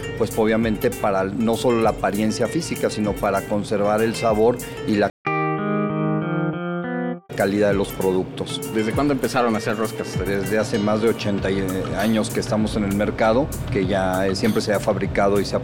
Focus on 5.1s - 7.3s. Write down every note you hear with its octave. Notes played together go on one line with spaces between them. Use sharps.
D#3 G4
G#3
D#3
F3
F3
B3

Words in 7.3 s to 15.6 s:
calidad de los productos. ¿Desde cuándo empezaron a hacer roscas? Desde hace más de 80 años que estamos en el mercado, que ya siempre se ha fabricado y se ha